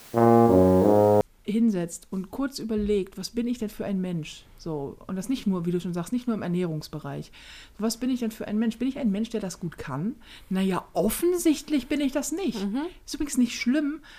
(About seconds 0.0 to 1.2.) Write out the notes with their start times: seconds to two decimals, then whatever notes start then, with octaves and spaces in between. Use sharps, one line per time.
0.14 A#2
0.48 F#2
0.82 G#2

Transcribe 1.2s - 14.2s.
hinsetzt und kurz überlegt, was bin ich denn für ein Mensch? So, und das nicht nur, wie du schon sagst, nicht nur im Ernährungsbereich. Was bin ich denn für ein Mensch? Bin ich ein Mensch, der das gut kann? Naja, offensichtlich bin ich das nicht. Ist übrigens nicht schlimm,